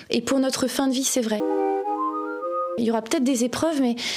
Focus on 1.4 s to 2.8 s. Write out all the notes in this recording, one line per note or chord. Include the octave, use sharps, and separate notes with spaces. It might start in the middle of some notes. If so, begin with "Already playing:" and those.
Already playing: D#4 G4 B4
G#5
G5
D#4 G#4 B4 G#5
C6
D#6
F6
F4 C5 D#6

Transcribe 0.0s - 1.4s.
Et pour notre fin de vie, c'est vrai.